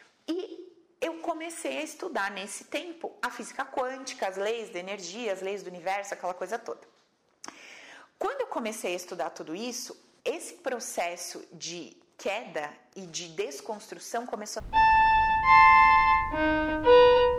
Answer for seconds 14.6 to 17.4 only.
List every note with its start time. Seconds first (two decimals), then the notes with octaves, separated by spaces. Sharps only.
14.74 A5
15.44 A5 C6
16.33 D#4
16.84 B4 A#5